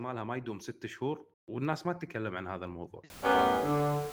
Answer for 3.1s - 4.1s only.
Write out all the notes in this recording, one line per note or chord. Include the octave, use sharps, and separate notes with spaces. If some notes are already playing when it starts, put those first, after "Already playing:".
F#2 A2 G3 B3 C#4 D5
D3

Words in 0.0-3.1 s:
مالها ما يدوم ست شهور والناس ما تتكلم عن هذا الموضوع.